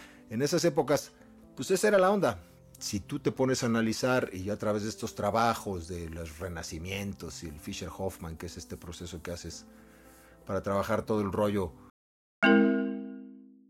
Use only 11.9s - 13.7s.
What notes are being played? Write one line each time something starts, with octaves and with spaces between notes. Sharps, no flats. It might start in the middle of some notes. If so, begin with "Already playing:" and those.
G#3 C4 E4 A#4